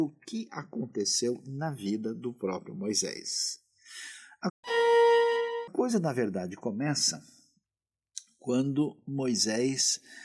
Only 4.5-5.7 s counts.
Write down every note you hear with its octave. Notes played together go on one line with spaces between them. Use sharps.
A#4 B5